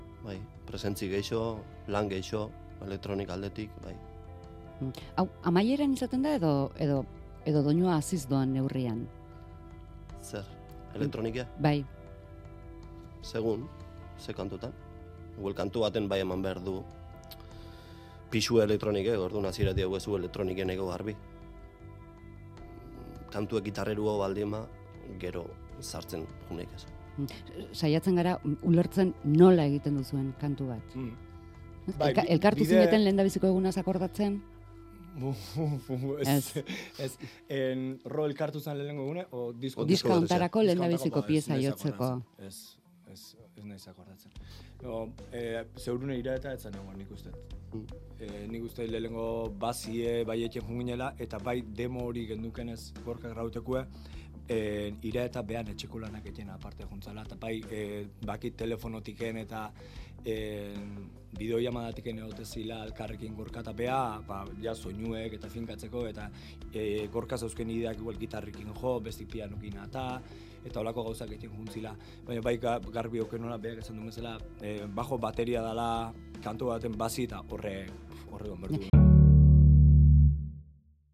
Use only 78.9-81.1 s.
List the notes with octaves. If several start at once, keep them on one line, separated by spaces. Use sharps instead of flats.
D2 F#3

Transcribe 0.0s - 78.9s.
Bai, presentzi geixo, lan geixo, elektronik aldetik, bai. Mm. Hau, amaieran izaten da edo edo edo doinua aziz doan neurrian. Zer, elektronikia, Bai, segun, ze kantutan. Igual kantu baten bai eman behar du pisu elektronike, orduan hasieratik hau ezu elektroniken ego garbi. Kantuek gitarreruo baldima, gero sartzen junek ez. Mm. saiatzen gara ulertzen nola egiten duzuen kantu bat. Mm. Bai, Elka, elkartu bide- zineten lehen biziko egunaz akordatzen? Ez, Ez. en, ro elkartu zen lehenengo gune, o disko O Diska berria. hontarako lehen Diska biziko honetako, ba, pieza jotzeko. Ez, ez, ez naiz akordatzen. No, e, zeurune ira eta etzan egon nik uste. E, nik uste lehenengo bazie bai etxen junginela, eta bai demo hori gendukenez gorkak rautekue, e, ira eta behan etxeko lanak egiten aparte juntzala, eta bai e, bakit telefonotiken eta e, bideoiamadatiken egote zila alkarrekin gorka eta bea, ba, ja soinuek eta finkatzeko, eta e, gorka zauzken ideak igual gitarrikin jo, bestik pianokin eta, eta olako gauzak egiten juntzila. Baina bai ga- garbi okenola beak esan duen bezala, e, bajo bateria dala kantu baten bazi eta horre, horre onbertu.